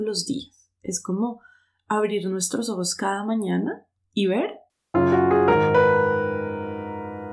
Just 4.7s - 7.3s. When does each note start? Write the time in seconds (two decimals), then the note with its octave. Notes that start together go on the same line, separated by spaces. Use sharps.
4.94 F#2 C#3 F4
5.12 F#4
5.31 G#4
5.48 G#2 D#3 A#4
5.74 B4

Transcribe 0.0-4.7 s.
los días. Es como abrir nuestros ojos cada mañana y ver,